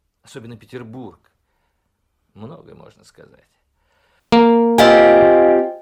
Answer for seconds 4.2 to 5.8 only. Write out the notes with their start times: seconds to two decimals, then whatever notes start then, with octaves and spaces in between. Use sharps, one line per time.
4.32 A#3
4.78 C4 F4 G4 D#5 F5 G#5